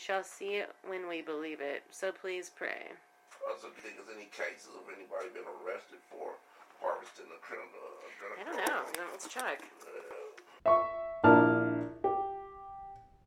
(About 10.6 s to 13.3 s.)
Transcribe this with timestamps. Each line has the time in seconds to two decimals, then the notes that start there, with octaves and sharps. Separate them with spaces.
10.66 E5 C#6
11.24 A#1 D4 E4 A#4 A5 F6
12.04 G4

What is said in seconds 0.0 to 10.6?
shall see it when we believe it. So please pray. Also, do you think there's any cases of anybody been arrested for harvesting the criminal? Uh, I don't know. No, Let's check.